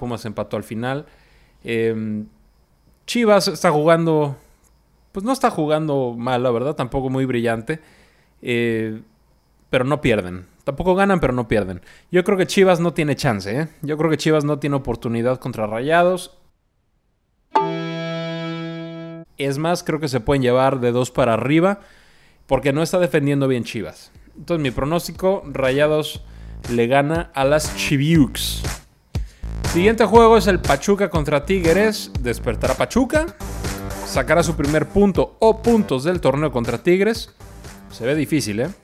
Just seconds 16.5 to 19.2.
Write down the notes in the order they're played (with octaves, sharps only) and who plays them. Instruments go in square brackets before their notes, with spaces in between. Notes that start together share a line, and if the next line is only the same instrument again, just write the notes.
[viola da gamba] E3 E4 [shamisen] G4 A5